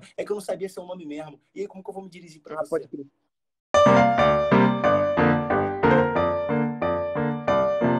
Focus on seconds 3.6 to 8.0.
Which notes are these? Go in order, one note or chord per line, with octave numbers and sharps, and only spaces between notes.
D5
C3 G3 A#3
F5
D2 D5
C3 G3 A#3
G1 D5
F2 D3 A#3
G1 G4
F2 D3 A#3 A#4
C5
A#4
F2 D5
D3 A#3
F2 D5
D3 A#3
C2 D5
C3 F3 A#3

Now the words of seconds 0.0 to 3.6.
É que eu não sabia seu nome mesmo. E aí, como que eu vou me dirigir pra Ah, você? pode crer.